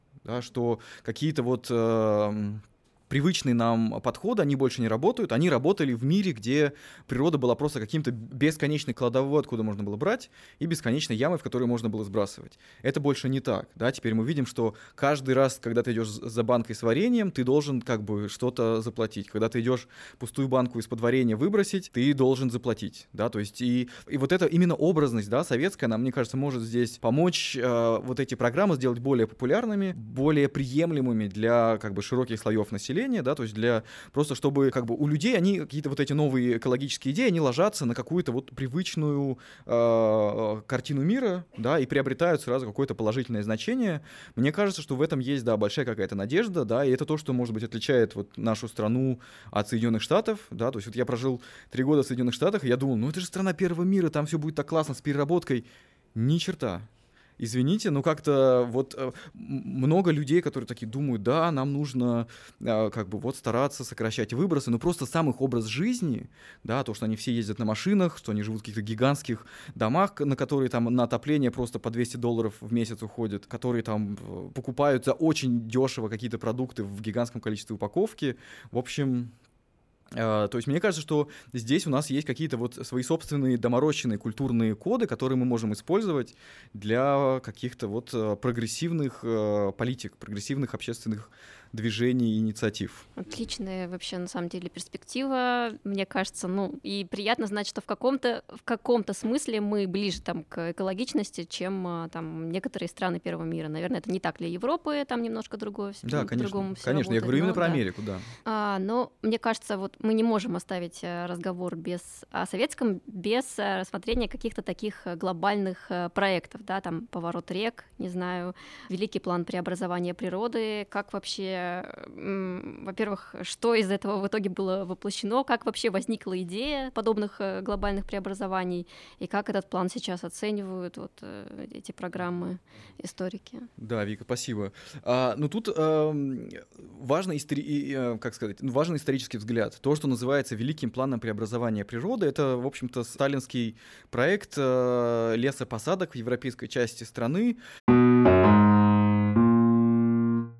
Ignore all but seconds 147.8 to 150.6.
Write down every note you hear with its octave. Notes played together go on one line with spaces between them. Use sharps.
B2
F#2
G#2
A#2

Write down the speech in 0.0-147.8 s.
да, что какие-то вот э, привычные нам подходы, они больше не работают. Они работали в мире, где природа была просто каким-то бесконечной кладовой, откуда можно было брать, и бесконечной ямой, в которую можно было сбрасывать. Это больше не так. Да? Теперь мы видим, что каждый раз, когда ты идешь за банкой с вареньем, ты должен как бы что-то заплатить. Когда ты идешь пустую банку из-под варенья выбросить, ты должен заплатить. Да? То есть и, и вот эта именно образность да, советская, нам, мне кажется, может здесь помочь э, вот эти программы сделать более популярными, более приемлемыми для как бы широких слоев населения, населения, да, то есть для просто чтобы как бы у людей они какие-то вот эти новые экологические идеи, они ложатся на какую-то вот привычную э, картину мира, да, и приобретают сразу какое-то положительное значение. Мне кажется, что в этом есть, да, большая какая-то надежда, да, и это то, что, может быть, отличает вот нашу страну от Соединенных Штатов, да, то есть вот я прожил три года в Соединенных Штатах, и я думал, ну это же страна первого мира, там все будет так классно с переработкой. Ни черта извините, но как-то вот э, много людей, которые такие думают, да, нам нужно э, как бы вот стараться сокращать выбросы, но просто сам их образ жизни, да, то, что они все ездят на машинах, что они живут в каких-то гигантских домах, на которые там на отопление просто по 200 долларов в месяц уходит, которые там э, покупают за очень дешево какие-то продукты в гигантском количестве упаковки. В общем, то есть мне кажется, что здесь у нас есть какие-то вот свои собственные доморощенные культурные коды, которые мы можем использовать для каких-то вот э, прогрессивных э, политик, прогрессивных общественных движений и инициатив. Отличная вообще на самом деле перспектива, мне кажется, ну и приятно знать, что в каком-то в каком-то смысле мы ближе там к экологичности, чем а, там некоторые страны первого мира. Наверное, это не так для Европы, там немножко другое. Да, конечно, конечно, я говорю именно про Америку, да. А, но мне кажется, вот мы не можем оставить э, разговор без о советском без э, рассмотрения каких-то таких э, глобальных проектов, да, там поворот рек, не знаю, великий план преобразования природы, как вообще во-первых, что из этого в итоге было воплощено, как вообще возникла идея подобных э, глобальных преобразований, и как этот план сейчас оценивают вот э, эти программы историки. Да, Вика, спасибо. А, ну тут э, важно, истори... Э, как сказать, ну, важен исторический взгляд. То, что называется великим планом преобразования природы, это, в общем-то, сталинский проект э, лесопосадок в европейской части страны,